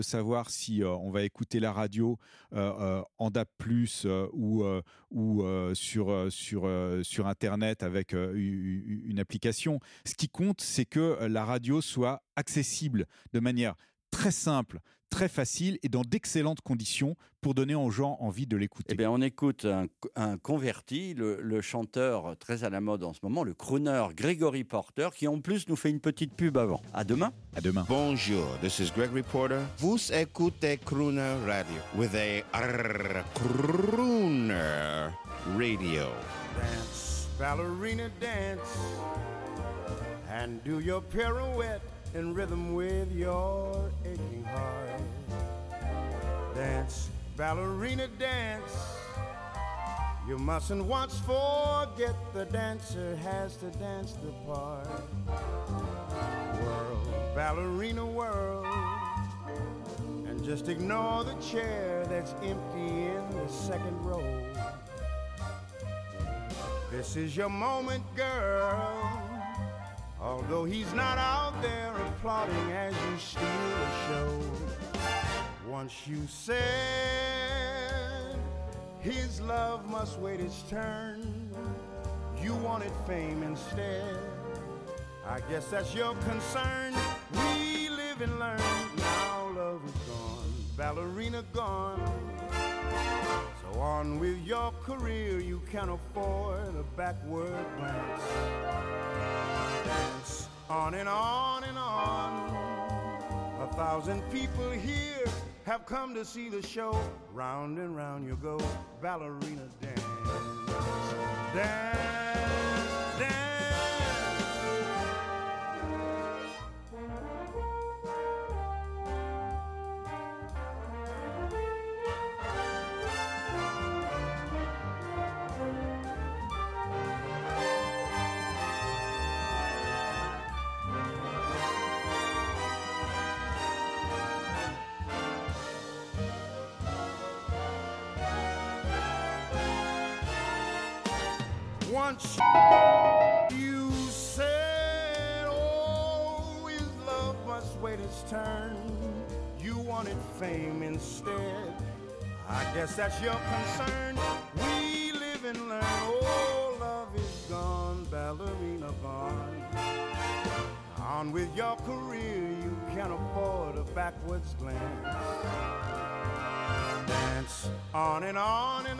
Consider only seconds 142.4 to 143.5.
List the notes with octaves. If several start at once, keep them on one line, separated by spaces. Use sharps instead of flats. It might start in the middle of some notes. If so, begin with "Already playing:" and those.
Already playing: F#5 G#5 A#5 B5
E5 G#5
D#5 F#5
D#5
E5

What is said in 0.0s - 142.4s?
savoir si euh, on va écouter la radio euh, en euh, ou ou sur sur sur internet avec une application. Ce qui compte, c'est que la radio soit accessible de manière très simple, très facile et dans d'excellentes conditions pour donner aux gens envie de l'écouter. Eh bien, on écoute un, un converti, le, le chanteur très à la mode en ce moment, le crooner Gregory Porter, qui en plus nous fait une petite pub avant. À demain. À demain. Bonjour, this is Gregory Porter. Vous écoutez Crooner Radio with a R- Crooner Radio. Dance, ballerina dance, and do your pirouette in rhythm with your aching heart. Dance, ballerina dance. You mustn't once forget the dancer has to dance the part. World, ballerina world. And just ignore the chair that's empty in the second row. This is your moment, girl. Although he's not out there applauding as you steal the show. Once you said his love must wait its turn, you wanted fame instead. I guess that's your concern. We live and learn. Now love is gone, ballerina gone. So on with your career, you can't afford a backward glance. On and on and on. A thousand people here have come to see the show. Round and round you go, ballerina dance. Dance, Once